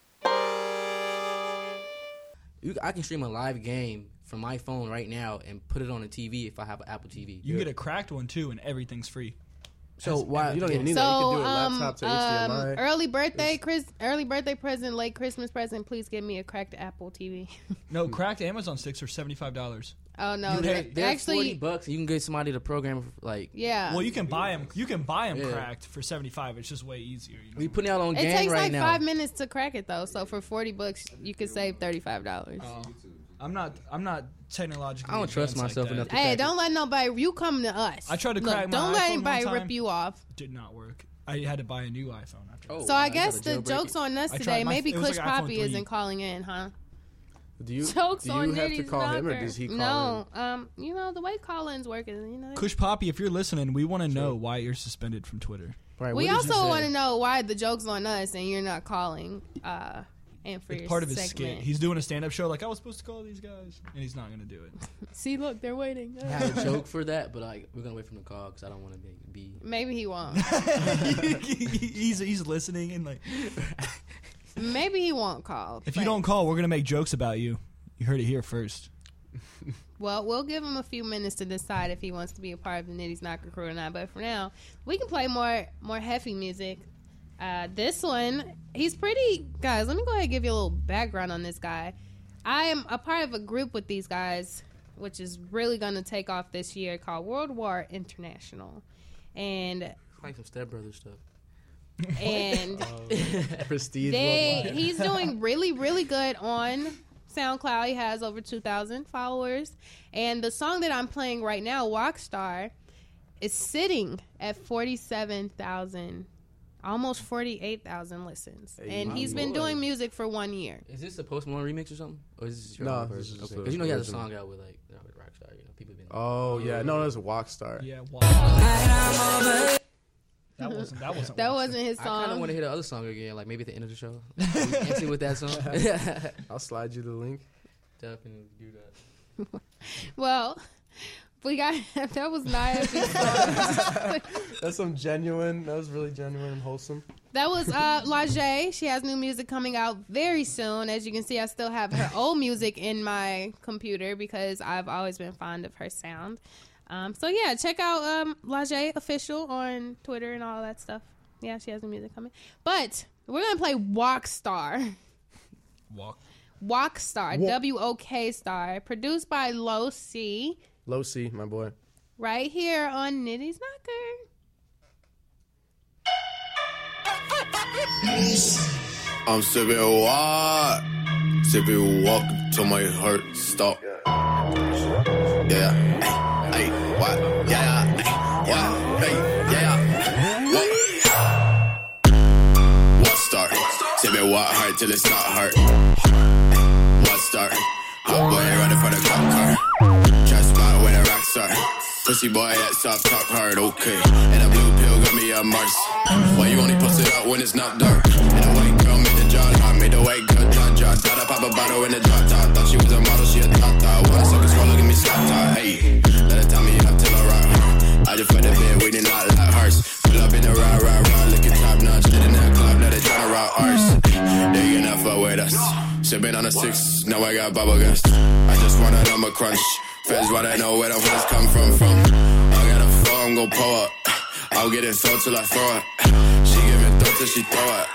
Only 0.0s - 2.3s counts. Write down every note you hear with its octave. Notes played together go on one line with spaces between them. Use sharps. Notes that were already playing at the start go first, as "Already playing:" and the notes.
G3 G#4 A#4 C5 D5